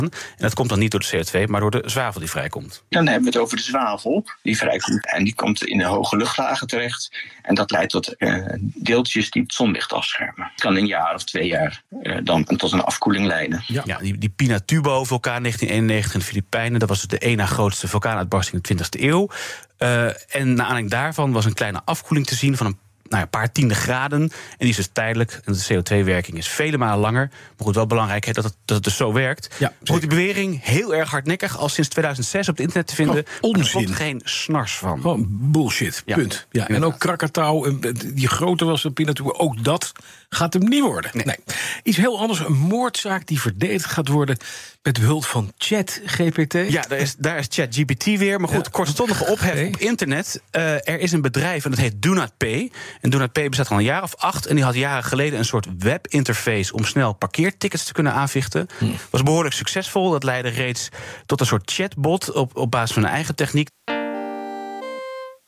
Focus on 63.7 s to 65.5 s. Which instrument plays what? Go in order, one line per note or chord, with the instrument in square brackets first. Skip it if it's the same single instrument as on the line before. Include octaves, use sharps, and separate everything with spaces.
[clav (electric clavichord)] A#3 D4
[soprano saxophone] G4
C5